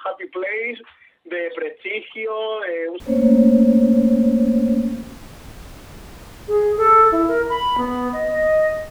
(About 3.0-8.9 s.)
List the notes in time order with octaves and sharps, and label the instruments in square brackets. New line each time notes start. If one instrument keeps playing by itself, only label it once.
[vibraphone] A3 A#3 C#4 C5 C#5
[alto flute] G#4
A4
E4
A#4
B5
B3
D#5
D#5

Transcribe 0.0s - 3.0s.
happy place de prestigio, eh, un